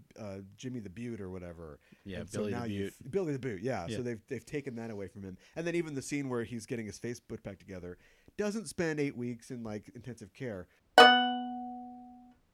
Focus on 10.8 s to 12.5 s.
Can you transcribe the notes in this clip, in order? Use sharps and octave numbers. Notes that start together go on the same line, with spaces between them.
B3 F#5